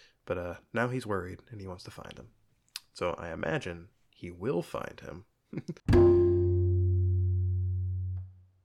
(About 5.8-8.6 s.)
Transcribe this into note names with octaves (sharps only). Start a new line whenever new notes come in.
F#2 F4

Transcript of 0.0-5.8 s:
but uh, now he's worried and he wants to find him. So I imagine he will find him